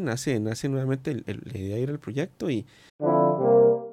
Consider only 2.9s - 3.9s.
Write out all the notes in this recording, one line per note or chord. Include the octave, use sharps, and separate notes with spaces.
D3 F3 C4 E4
C3 G3 A#3